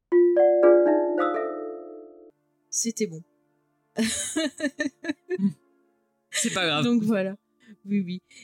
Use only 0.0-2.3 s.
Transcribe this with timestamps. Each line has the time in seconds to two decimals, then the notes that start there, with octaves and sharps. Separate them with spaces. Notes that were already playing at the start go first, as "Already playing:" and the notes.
0.12 F4
0.37 D5 F#5
0.63 D4 F4 G#4 B4 D5
0.86 D4 D#4 E5
1.18 C5 F5 D#6 E6
1.34 A4 E5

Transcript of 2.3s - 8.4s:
C'était bon. c'est pas grave. Donc voilà. Oui, oui.